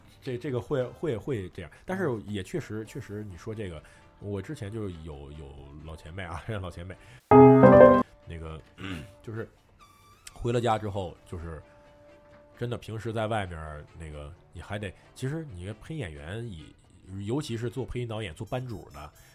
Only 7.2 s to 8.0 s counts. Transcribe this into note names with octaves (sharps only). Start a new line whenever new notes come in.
C3 G#4
G3 B3 C5
D5
C5